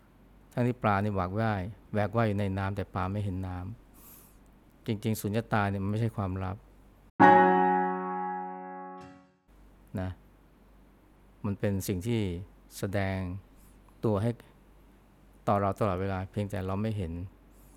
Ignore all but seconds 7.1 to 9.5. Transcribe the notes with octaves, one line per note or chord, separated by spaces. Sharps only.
F#3 C#4 G#5 F#6 A#6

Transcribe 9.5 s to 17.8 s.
นะมันเป็นสิ่งที่แสดงตัวให้ต่อเราตลอดเวลา เพียงแต่เราไม่เห็น